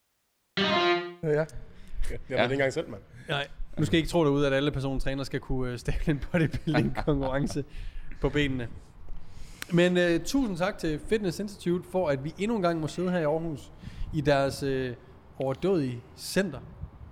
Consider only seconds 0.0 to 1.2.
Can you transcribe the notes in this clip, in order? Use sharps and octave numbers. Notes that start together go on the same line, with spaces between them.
G3
D#4
F4
F3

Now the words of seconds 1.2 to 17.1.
Jeg ved det ikke engang selv, mand. Nej, nu skal I ikke tro derude, at alle persontræner skal kunne øh, stable en bodybuilding konkurrence på benene. Men uh, tusind tak til Fitness Institute for, at vi endnu en gang må sidde her i Aarhus i deres uh, overdådige center